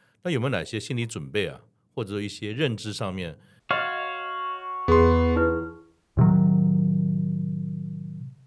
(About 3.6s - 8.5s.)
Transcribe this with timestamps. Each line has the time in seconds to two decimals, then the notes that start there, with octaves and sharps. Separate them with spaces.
3.71 F#4 C#5 D#5 F5 C6
4.88 E2 B3 G#4 C6
5.36 D#4 E4 B4
6.17 A2 C3 D#3 F#3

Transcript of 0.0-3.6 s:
那有没有哪些心理准备啊，或者说一些认知上面？